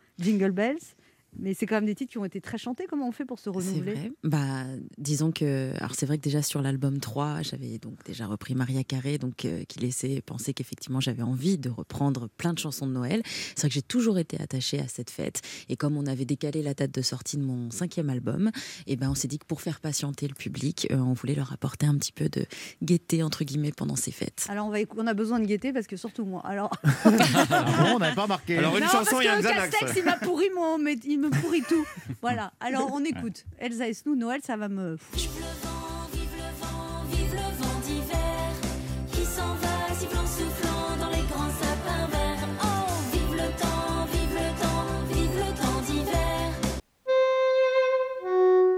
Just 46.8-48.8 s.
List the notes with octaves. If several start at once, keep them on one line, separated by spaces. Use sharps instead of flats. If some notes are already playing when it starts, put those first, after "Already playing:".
C5
F#4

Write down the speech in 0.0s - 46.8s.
Jingle Bells? Mais c'est quand même des titres qui ont été très chantés. Comment on fait pour se C'est renouveler? vrai. Bah, disons que, alors c'est vrai que déjà sur l'album 3, j'avais donc déjà repris Maria Carré, donc euh, qui laissait penser qu'effectivement j'avais envie de reprendre plein de chansons de Noël. C'est vrai que j'ai toujours été attachée à cette fête, et comme on avait décalé la date de sortie de mon cinquième album, et ben on s'est dit que pour faire patienter le public, euh, on voulait leur apporter un petit peu de gaieté entre guillemets pendant ces fêtes. Alors on, va, on a besoin de gaieté parce que surtout moi. Alors, Ah bon, on n'avait pas remarqué. Alors, une Non, chanson, parce il y a un. Castex, il m'a pourri mon, mais il me pourrit tout. Voilà. Alors on écoute. Elsa Esnou, Noël, ça va me. Vive le vent, vive le vent, vive le vent d'hiver qui s'en va sifflant, soufflant dans les grands sapins verts. Oh, vive le temps, vive le temps, vive le temps d'hiver.